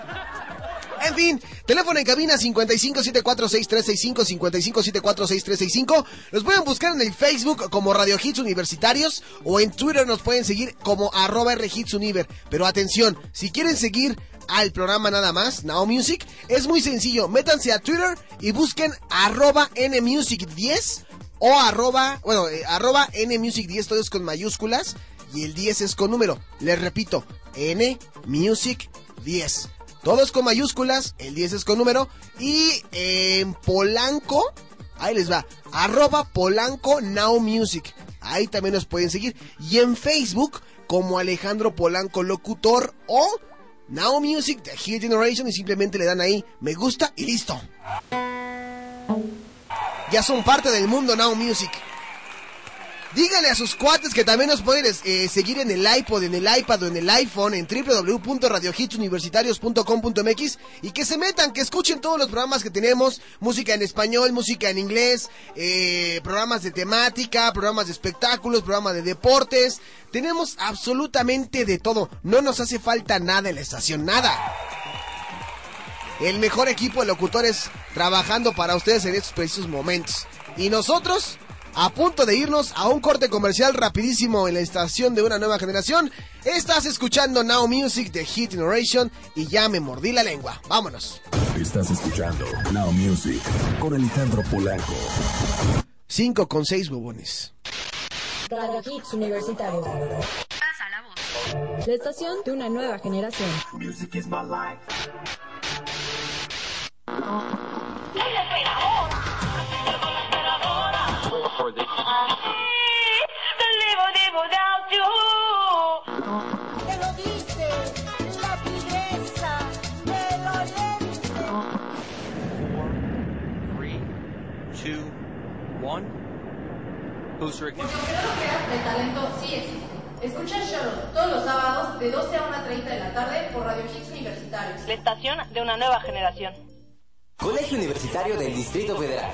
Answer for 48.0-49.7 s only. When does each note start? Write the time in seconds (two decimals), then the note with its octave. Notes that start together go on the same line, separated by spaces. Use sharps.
48.12 B3
49.09 G#3 A3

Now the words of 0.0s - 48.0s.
En fin, teléfono en cabina 55746365, 55746365. Nos pueden buscar en el Facebook como Radio Hits Universitarios o en Twitter nos pueden seguir como arroba rhitsuniver. Pero atención, si quieren seguir al programa nada más, Now Music, es muy sencillo. Métanse a Twitter y busquen arroba nmusic10 o arroba, bueno, eh, arroba nmusic10, todo es con mayúsculas y el 10 es con número. Les repito, nmusic10. Todo es con mayúsculas, el 10 es con número. Y en Polanco, ahí les va, arroba Polanco Now Music. Ahí también nos pueden seguir. Y en Facebook, como Alejandro Polanco Locutor o Now Music de Hit Generation. Y simplemente le dan ahí me gusta y listo.